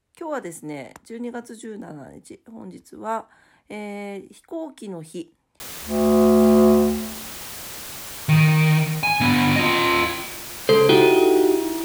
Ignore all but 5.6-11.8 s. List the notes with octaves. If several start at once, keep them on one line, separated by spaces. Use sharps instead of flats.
D2
D#3
G#5
D3 B3
F4 D#5
C#2 A4 C5
D#4 E4 F#4 G4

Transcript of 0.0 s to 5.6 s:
今日はですね、12月17日、本日は、えー、飛行機の日、